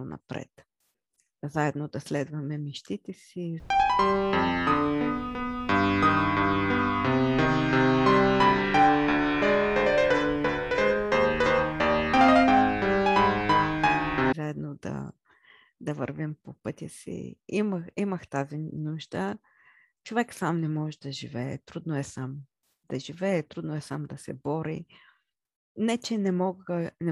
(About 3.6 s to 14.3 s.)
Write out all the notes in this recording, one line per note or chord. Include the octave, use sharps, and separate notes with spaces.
G5
G#5
B5
G3 C6
F2
D3 D#6
B3
B3
G2
D#3 D#6
G2
B3
C3
D#3
C3
G3 C6
D2 B5
D3 G5
D2
G#3 D5
D2 C5
D5
C5
D3 B4
D2 B4
B4
G#3 C5
D#2 C5
B4
D#3 C5
D#2 D5
C4 G5
F5
D#5
F5
G#2 G5
G3
G#5
G#2 B5
D#3 B5
D2 G#5
C3